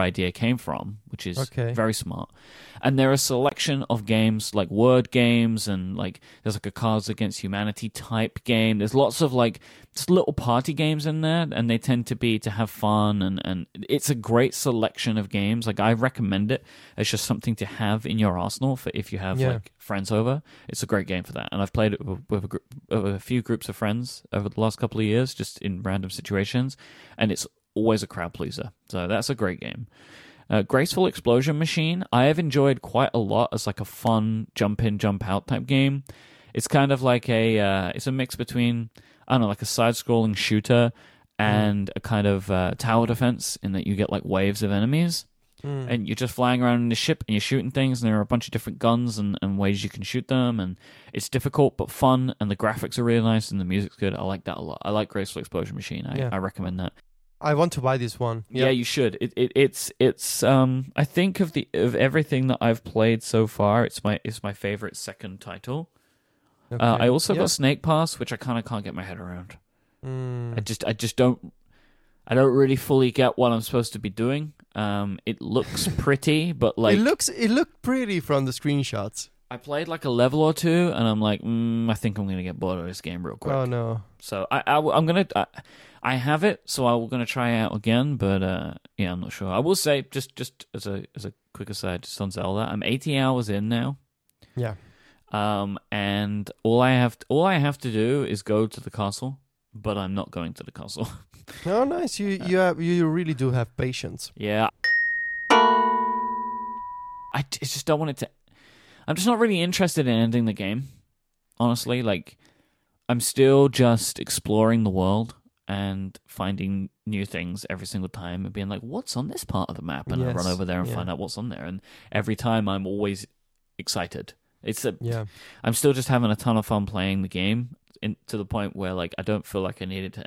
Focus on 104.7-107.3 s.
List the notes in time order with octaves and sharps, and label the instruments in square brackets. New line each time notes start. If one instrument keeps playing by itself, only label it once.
[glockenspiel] A#6
[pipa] A3 A#3 F#4 [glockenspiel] B5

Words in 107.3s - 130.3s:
I just don't want it to. I'm just not really interested in ending the game. Honestly, like I'm still just exploring the world and finding new things every single time and being like, what's on this part of the map? And I run over there and yeah. find out what's on there. And every time I'm always excited. It's a, Yeah. I'm still just having a ton of fun playing the game in, to the point where like I don't feel like I need it to